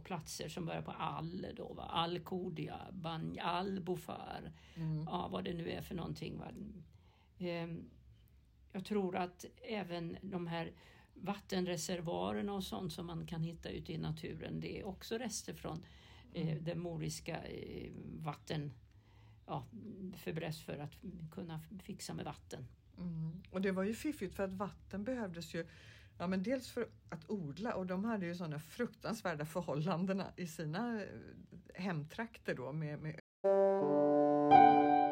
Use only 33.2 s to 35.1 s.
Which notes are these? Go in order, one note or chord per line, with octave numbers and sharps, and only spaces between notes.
G3
D3
F#5 G5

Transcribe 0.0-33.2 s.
platser som börjar på Al då va? Alcudia, Bany, Albufar, Mm. ja, vad det nu är för någonting. Va? Eh, jag tror att även de här vattenreservoarerna och sånt som man kan hitta ute i naturen, det är också rester från eh, den moriska eh, vatten, ja, förbereds för att kunna fixa med vatten. Mm. Och det var ju fiffigt för att vatten behövdes ju Ja, men dels för att odla och de hade ju sådana fruktansvärda förhållanden i sina eh, hemtrakter då med, med